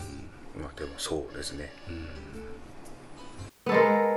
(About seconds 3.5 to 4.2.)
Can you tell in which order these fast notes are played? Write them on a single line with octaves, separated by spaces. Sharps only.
B3 A4 G#3 A#4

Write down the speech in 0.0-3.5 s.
うん、まあでもそうですね、うん、